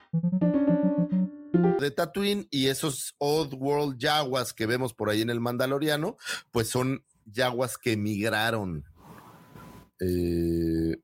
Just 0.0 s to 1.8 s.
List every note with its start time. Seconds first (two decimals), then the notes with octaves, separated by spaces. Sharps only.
0.13 E3
0.23 F3
0.32 F#3
0.41 F3 D4
0.54 C#4
0.67 F3 D4
0.83 F#3
0.98 F3
1.12 F#3
1.54 F3 F4
1.63 G4